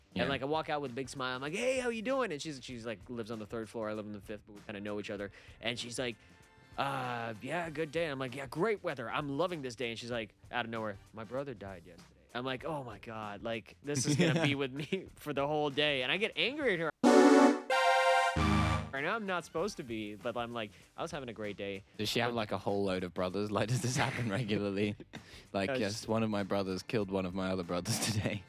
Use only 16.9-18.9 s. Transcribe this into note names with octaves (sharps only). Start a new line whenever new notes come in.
B3 C#4 D4 F#4 A4
C5 F5 G5 A#5
D#2 G#2 D6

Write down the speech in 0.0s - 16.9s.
Yeah. And like I walk out with a big smile. I'm like, hey, how you doing? And she's she's like lives on the third floor. I live on the fifth, but we kind of know each other. And she's like. Uh, yeah, good day. I'm like, yeah, great weather. I'm loving this day. And she's like, out of nowhere, my brother died yesterday. I'm like, oh my god, like this is gonna be with me for the whole day. And I get angry at her.